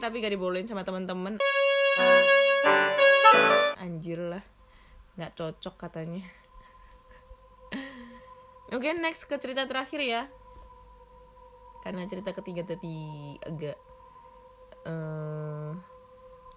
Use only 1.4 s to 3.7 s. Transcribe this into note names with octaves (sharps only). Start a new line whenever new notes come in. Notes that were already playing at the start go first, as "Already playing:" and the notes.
Already playing: C#5
A2 F#3 B3
F#2 D3 G3 D4 D5
C#5
A4
G2 E3 A3 C#4 B4
D5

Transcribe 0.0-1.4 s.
tapi gak dibolehin sama teman-teman.